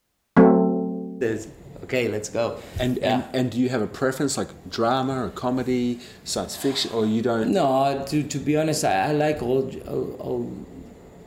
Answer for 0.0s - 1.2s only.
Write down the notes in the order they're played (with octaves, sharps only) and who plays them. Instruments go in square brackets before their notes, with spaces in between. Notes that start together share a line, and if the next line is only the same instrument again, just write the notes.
[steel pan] F#3 A3 C4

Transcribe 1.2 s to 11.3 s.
it's okay let's go and, yeah. and and do you have a preference like drama or comedy science fiction or you don't no to, to be honest i, I like all, all, all